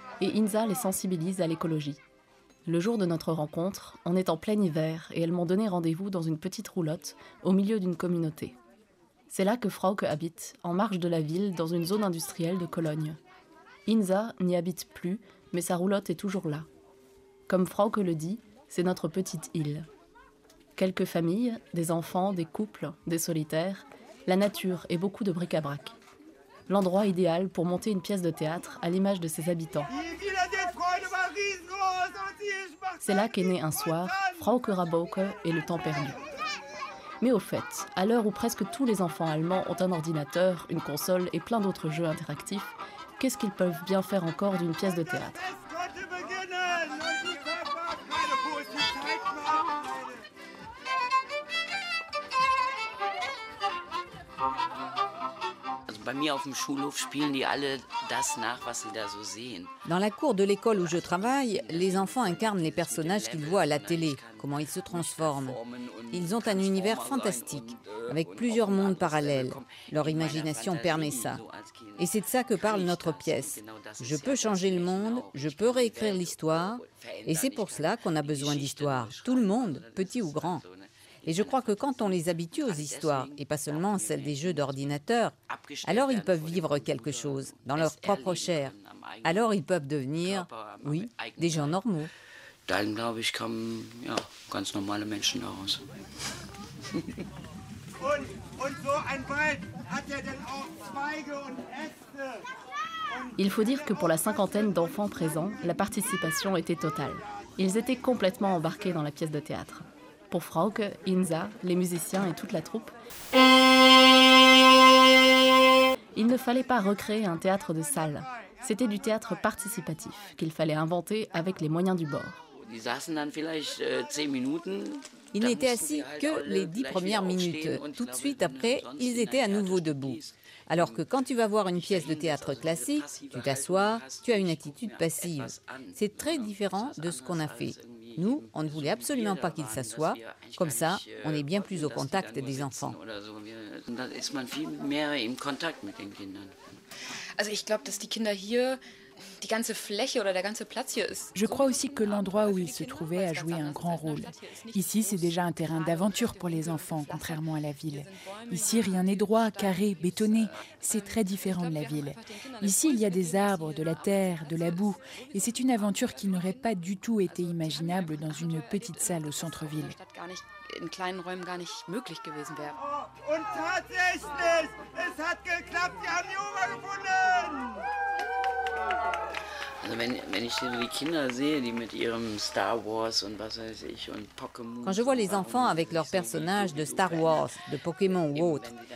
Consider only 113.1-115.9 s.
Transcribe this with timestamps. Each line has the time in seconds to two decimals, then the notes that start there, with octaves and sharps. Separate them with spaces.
113.34 C4 C6